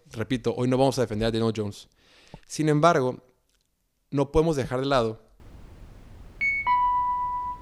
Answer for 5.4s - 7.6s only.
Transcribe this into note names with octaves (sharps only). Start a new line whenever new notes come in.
C#7
B5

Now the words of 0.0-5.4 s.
Repito, hoy no vamos a defender a Daniel Jones. Sin embargo, no podemos dejar de lado